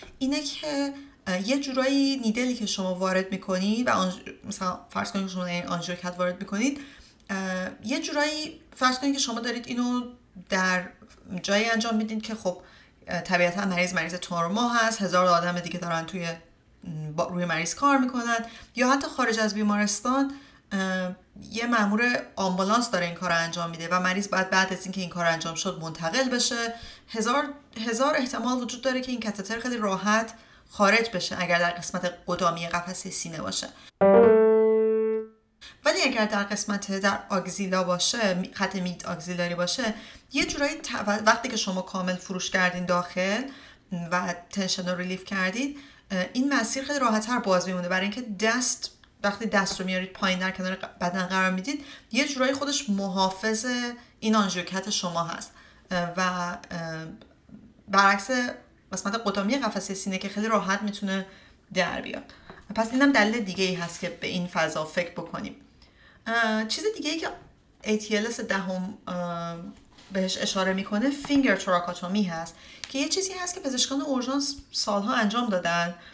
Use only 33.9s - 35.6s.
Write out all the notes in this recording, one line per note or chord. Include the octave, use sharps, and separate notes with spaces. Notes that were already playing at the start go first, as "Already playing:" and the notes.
G3
A#3
A3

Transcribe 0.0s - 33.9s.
اینه که یه جورایی نیدلی که شما وارد می‌کنید و مثلا فرض کنید شما این آنژیوکت وارد می‌کنید یه جورایی فرض کنید که شما دارید اینو در جایی انجام میدین که خب طبیعتا مریض مریض تورما هست هزار آدم دیگه دارن توی روی مریض کار می‌کنن یا حتی خارج از بیمارستان یه مامور آمبولانس داره این کار رو انجام میده و مریض باید بعد از اینکه این کار انجام شد منتقل بشه. هزار, هزار احتمال وجود داره که این کتتر خیلی راحت خارج بشه اگر در قسمت قدامی قفسه سینه باشه.